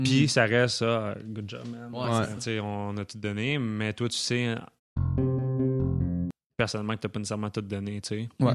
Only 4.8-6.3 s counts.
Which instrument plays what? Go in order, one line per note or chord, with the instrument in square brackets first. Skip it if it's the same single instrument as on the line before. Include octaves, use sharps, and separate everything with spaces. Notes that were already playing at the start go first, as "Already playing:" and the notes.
[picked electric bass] F1
C3
C3
C3
F1
F2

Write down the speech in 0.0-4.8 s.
Puis ça reste ça, good job man. Ouais, Tu sais, on a tout donné, mais toi tu sais